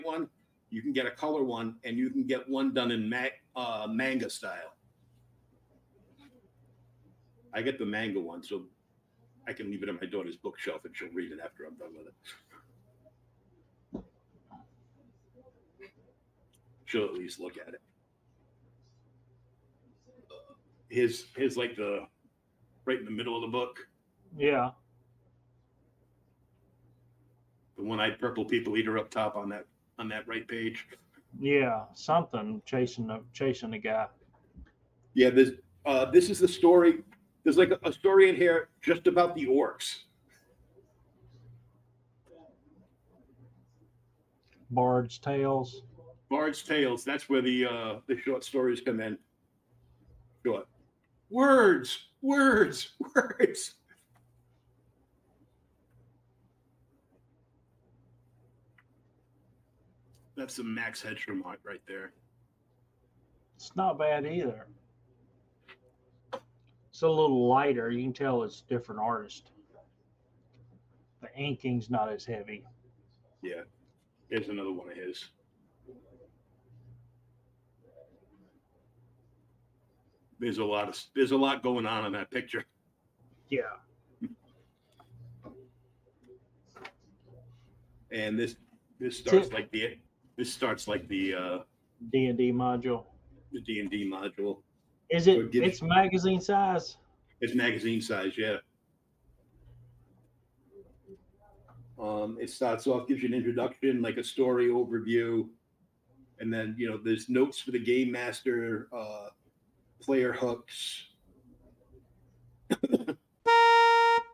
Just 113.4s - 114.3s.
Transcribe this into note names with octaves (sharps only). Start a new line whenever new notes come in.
A#4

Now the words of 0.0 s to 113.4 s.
one, you can get a color one, and you can get one done in ma- uh, manga style. I get the manga one, so I can leave it on my daughter's bookshelf and she'll read it after I'm done with it. She'll at least look at it. His his like the right in the middle of the book, Yeah. the one-eyed purple people eater up top on that on that right page. Yeah. Something chasing the chasing the guy. Yeah, this uh, this is the story. There's like a, a story in here just about the orcs. Bard's Tales. Bard's Tales. That's where the uh, the short stories come in. Short words, words, words. That's some Max Hedstrom art right there. It's not bad either. It's a little lighter. You can tell it's different artist. The inking's not as heavy. Yeah, here's another one of his. There's a lot of there's a lot going on in that picture. Yeah. and this this starts like the this starts like the uh D and D module. the D and D module. Is it? It's magazine size. It's magazine size, yeah. Um, it starts off, gives you an introduction, like a story overview, and then you know there's notes for the game master, uh, player hooks, and